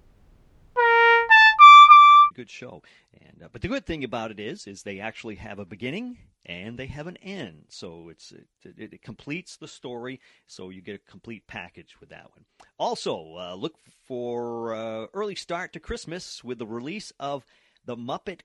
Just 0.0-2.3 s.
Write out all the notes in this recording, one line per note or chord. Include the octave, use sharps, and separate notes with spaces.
A#4
A5
D6
D6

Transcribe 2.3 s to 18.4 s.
good show. And uh, but the good thing about it is, is they actually have a beginning and they have an end. So it's it, it, it completes the story. So you get a complete package with that one. Also, uh, look for uh, early start to Christmas with the release of the Muppet